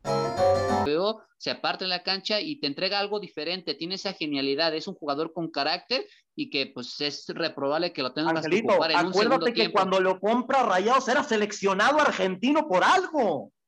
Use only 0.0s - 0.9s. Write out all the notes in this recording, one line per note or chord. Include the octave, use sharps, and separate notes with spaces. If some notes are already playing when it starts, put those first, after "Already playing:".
C#3 G#3 E4 A#4 E5 C6
F4
G2 G4 C5 C#5 F#5
F3 D4 F4 G4
G2 G#3 A3 C5 F#5 A#5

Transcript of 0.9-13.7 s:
veo se aparte en la cancha y te entrega algo diferente, tiene esa genialidad, es un jugador con carácter y que pues es reprobable que lo tengas que ocupar en acuérdate que cuando lo compra Rayados era seleccionado argentino por algo.